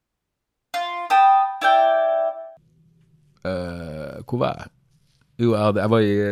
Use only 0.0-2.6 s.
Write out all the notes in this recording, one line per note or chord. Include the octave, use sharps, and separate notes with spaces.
F4
G5 A5 B5 D#6
E4 D5 G5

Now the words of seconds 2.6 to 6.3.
uh, Hvor var jeg? Jo, jeg, hadde, jeg var i